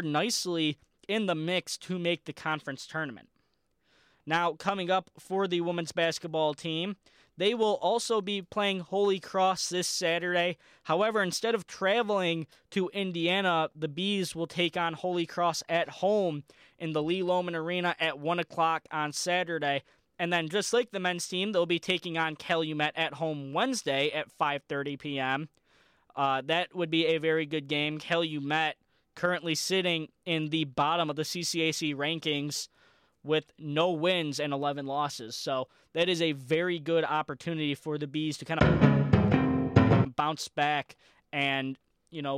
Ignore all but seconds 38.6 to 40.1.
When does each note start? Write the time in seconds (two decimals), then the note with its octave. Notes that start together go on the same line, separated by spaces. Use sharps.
38.61 A1 D2 G#2 F3
38.81 C#3 G#3 B3
39.13 E2 G#2 B2 G3
39.31 F1 D#3 C4
39.76 F#2 A2 C4
39.90 A2 C3 F3 G3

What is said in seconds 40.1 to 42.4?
of bounce back and you know